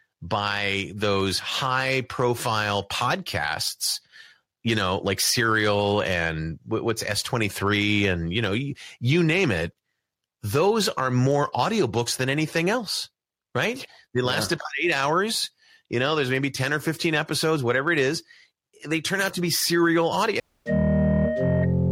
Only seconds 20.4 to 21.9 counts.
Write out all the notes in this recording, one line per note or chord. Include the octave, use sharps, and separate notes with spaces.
D#2 D#3 G3 D#5
F2 C3 F3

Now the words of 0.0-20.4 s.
by those high profile podcasts you know, like Serial and what's S23 and, you know, you, you, name it. Those are more audiobooks than anything else right? They last yeah. about eight hours. You know, there's maybe 10 or 15 episodes, whatever it is. They turn out to be serial audio.